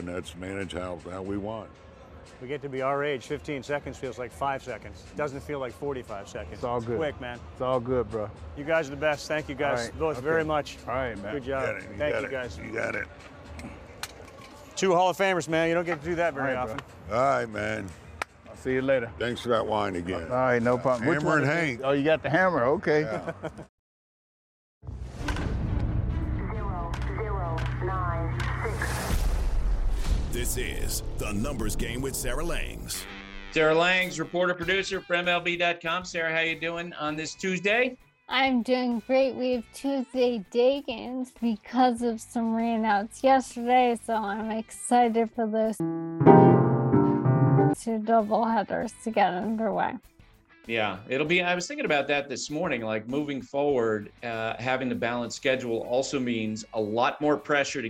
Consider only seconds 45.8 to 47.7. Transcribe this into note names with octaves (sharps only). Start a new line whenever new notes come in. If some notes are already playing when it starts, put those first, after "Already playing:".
Already playing: E3
C#3
D3 F3 G#3 B3 D#4 G4
C3
A#2
D3 G3 A#3
C3
C#3
C#3
D3 D4 G4